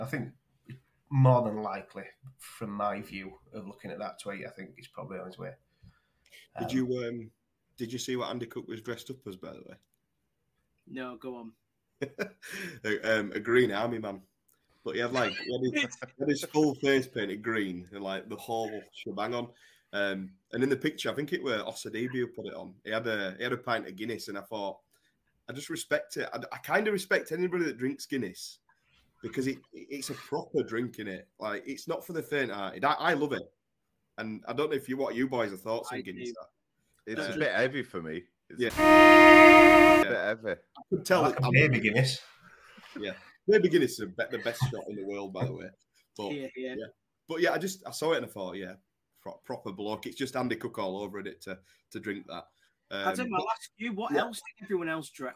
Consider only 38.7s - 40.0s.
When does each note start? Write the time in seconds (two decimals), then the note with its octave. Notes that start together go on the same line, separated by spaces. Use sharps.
38.80 D#4 F4